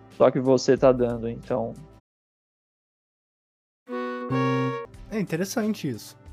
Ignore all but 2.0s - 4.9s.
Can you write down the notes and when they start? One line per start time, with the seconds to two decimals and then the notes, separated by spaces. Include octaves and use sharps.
3.88 B3 F#4
4.30 C3 C4 A#4 C#5